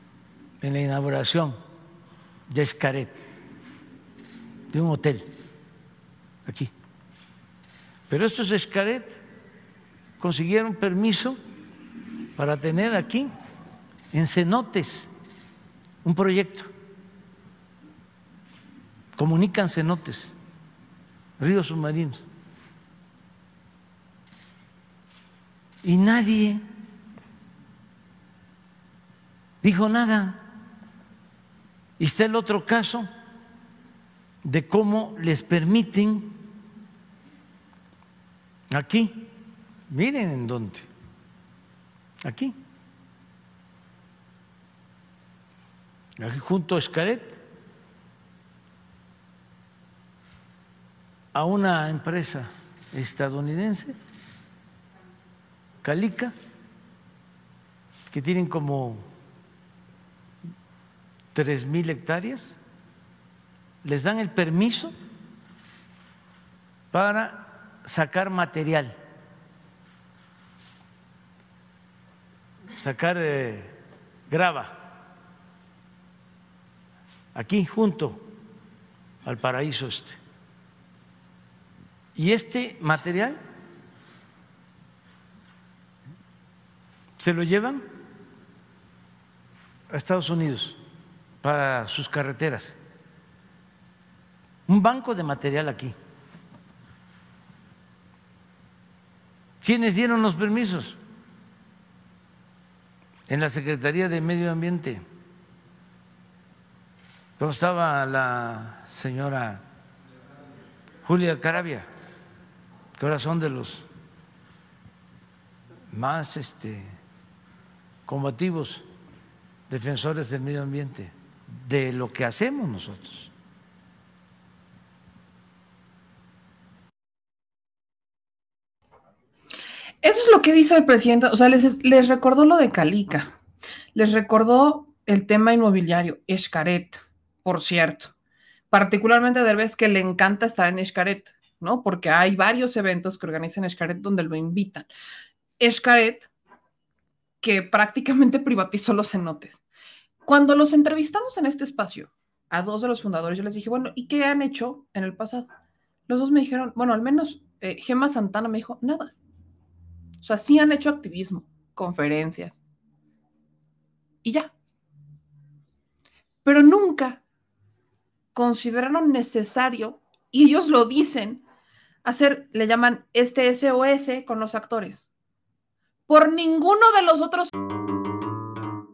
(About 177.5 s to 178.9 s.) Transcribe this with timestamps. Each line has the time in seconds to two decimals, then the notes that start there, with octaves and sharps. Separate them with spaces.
177.53 G2
177.70 G#2
177.88 G2
178.05 G#2
178.22 A2
178.56 A2
178.63 G#2